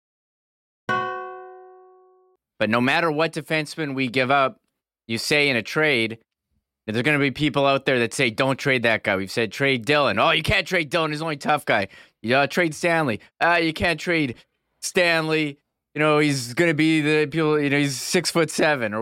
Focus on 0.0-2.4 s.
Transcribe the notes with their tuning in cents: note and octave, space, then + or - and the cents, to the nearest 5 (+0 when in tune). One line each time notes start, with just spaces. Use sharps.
F#4 +5 C5 -35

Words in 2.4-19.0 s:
But no matter what defenseman we give up, you say in a trade, there's going to be people out there that say, don't trade that guy. We've said trade Dillon. Oh, you can't trade Dillon. He's only tough guy. You uh, trade Stanley. Uh, you can't trade Stanley. You know, he's going to be the people, you know, he's six foot seven or